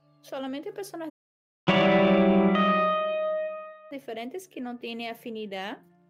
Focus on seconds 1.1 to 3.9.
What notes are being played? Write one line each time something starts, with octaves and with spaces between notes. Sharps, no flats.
F#3 G3 E4 C#5 D5
D#5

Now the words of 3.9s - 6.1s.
diferentes que no tienen afinidad